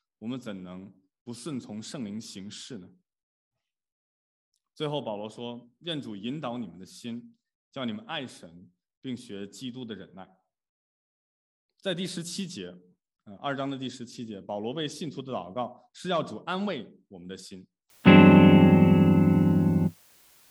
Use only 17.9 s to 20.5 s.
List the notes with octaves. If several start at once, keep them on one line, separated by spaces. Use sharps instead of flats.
E2 G2 F#3 G#3 C4 D4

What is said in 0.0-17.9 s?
我们怎能不顺从圣灵行事呢？最后，保罗说：“愿主引导你们的心，叫你们爱神，并学基督的忍耐。”在第十七节，嗯，二章的第十七节，保罗为信徒的祷告是要主安慰我们的心。